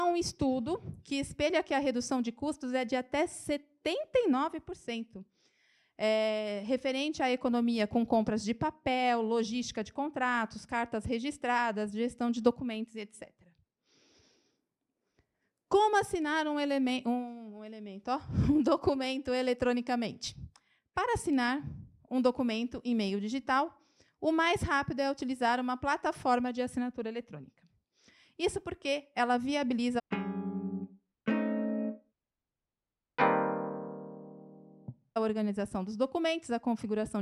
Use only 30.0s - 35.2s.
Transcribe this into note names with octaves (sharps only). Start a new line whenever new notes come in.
F#2 G3 G#4
A3 C4 C#4 D#4
D#3 G3 A#3 C4 A4 B4